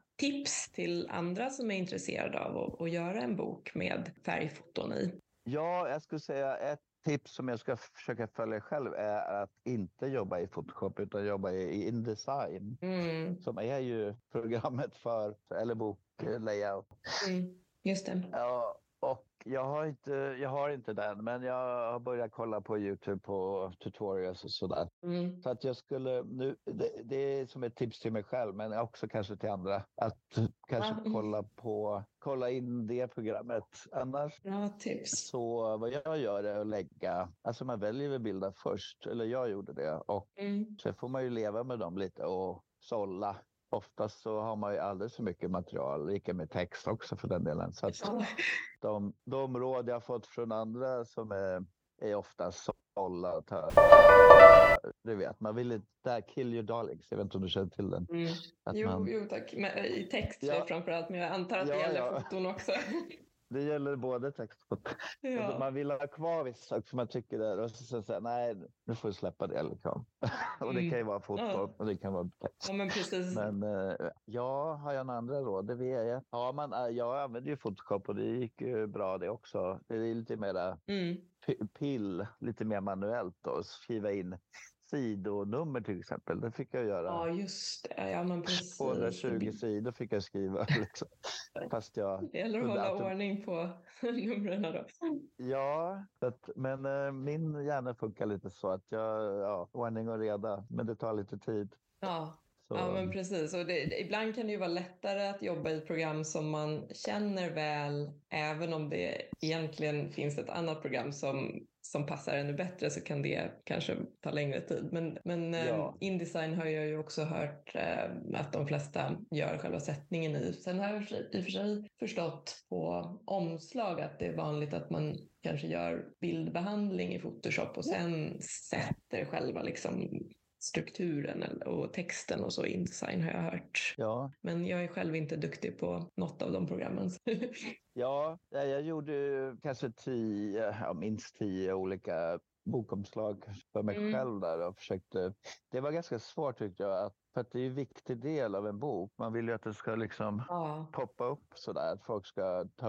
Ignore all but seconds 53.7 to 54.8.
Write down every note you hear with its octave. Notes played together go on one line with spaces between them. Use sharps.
D5
D5
B4
D5
E5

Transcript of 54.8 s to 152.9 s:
du vet, man vill inte, där kill your darlings, jag vet inte om du känner till den. Mm. Jo, man, jo tack. Men, I text Ja. framförallt, men jag antar att det Ja, gäller ja. foton också. det gäller både text och ja. Man vill ha kvar vissa saker som man tycker är och så säger nej, nu får du släppa det. Liksom. och det Mm. kan ju vara foto Ja. och det kan vara text. ja, men precis. Men eh, ja, har jag några andra råd? Det vet jag. Ja, man, eh, jag använder ju Photoshop och det gick ju bra det också. Det är lite mera Mm. pill, lite mer manuellt då. Skriva in sidonummer till exempel. Det fick jag göra. Ja, just det. Ja, men precis. 220 sidor fick jag skriva. Liksom. Fast jag... Det gäller att hålla Att- ordning på numren då. Ja, att, men eh, min hjärna funkar lite så att jag, ja, ordning och reda. Men det tar lite tid. Ja, Så, ja men precis. Och det, det- ibland kan det ju vara lättare att jobba i ett program som man känner väl. Även om det egentligen finns ett annat program som, som passar ännu bättre så kan det kanske ta längre tid. Men, men Ja. Indesign har jag ju också hört eh, att de flesta gör själva sättningen i. Sen har jag i och för sig förstått på omslag att det är vanligt att man kanske gör bildbehandling i Photoshop och sen sätter själva liksom strukturen och texten och så Indesign har jag hört. ja, Men jag är själv inte duktig på något av de programmen. ja, ja, jag gjorde kanske tio, ja, minst tio olika bokomslag för mig Mm. själv där och försökte. Det var ganska svårt tyckte jag, att, för att det är en viktig del av en bok. Man vill ju att det ska liksom ja, poppa upp sådär, att folk ska ta